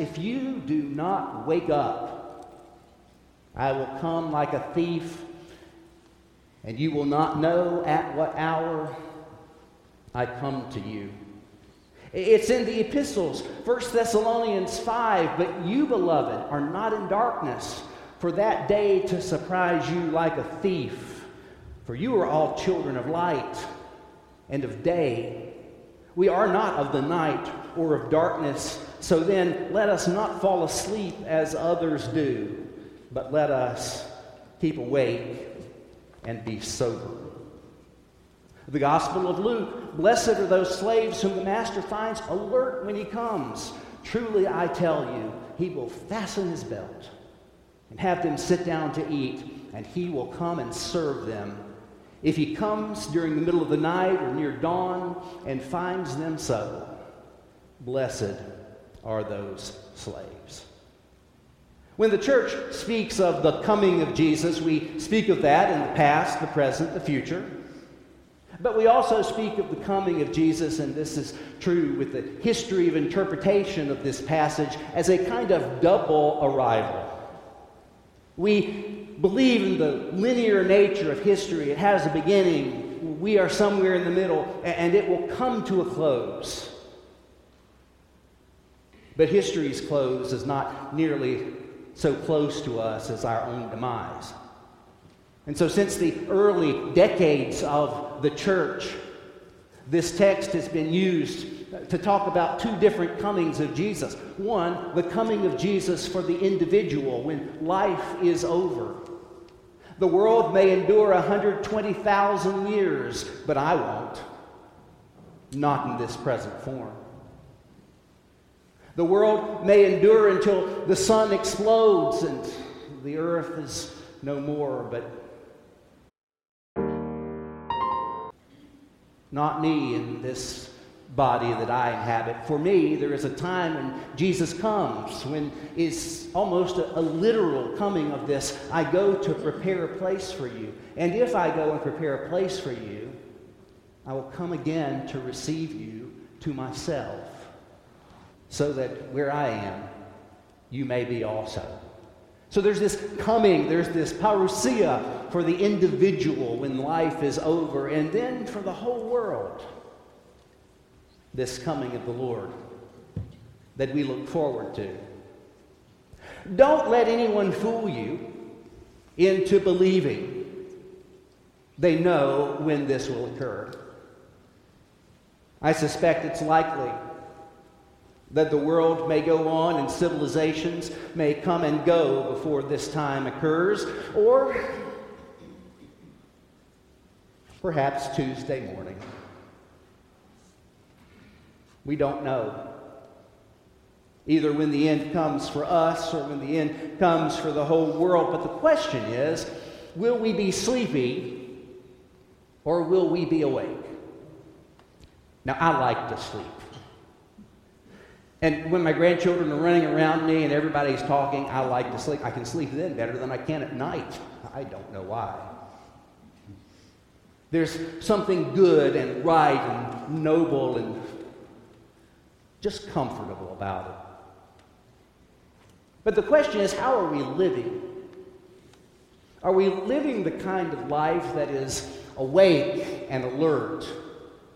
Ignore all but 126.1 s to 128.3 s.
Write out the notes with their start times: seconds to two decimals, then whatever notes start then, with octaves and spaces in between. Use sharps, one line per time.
126.76 D#2 D#3 G3 A#3
127.70 A#5
127.81 C6
127.91 A#5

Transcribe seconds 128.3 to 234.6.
not me in this body that I inhabit. For me, there is a time when Jesus comes, when it's almost a, a, literal coming of this. I go to prepare a place for you. And if I go and prepare a place for you, I will come again to receive you to myself, so that where I am, you may be also. So there's this coming, there's this parousia for the individual when life is over, and then for the whole world this coming of the Lord that we look forward to. Don't let anyone fool you into believing they know when this will occur. I suspect it's likely that the world may go on and civilizations may come and go before this time occurs, or perhaps Tuesday morning. We don't know. Either when the end comes for us or when the end comes for the whole world. But the question is will we be sleepy or will we be awake? Now, I like to sleep. And when my grandchildren are running around me and everybody's talking, I like to sleep. I can sleep then better than I can at night. I don't know why. There's something good and right and noble and just comfortable about it. But the question is how are we living? Are we living the kind of life that is awake and alert?